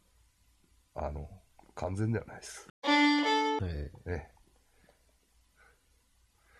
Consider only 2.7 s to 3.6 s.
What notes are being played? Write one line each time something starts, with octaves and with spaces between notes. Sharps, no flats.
D4
A4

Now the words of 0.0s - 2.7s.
あの、完全ではないです。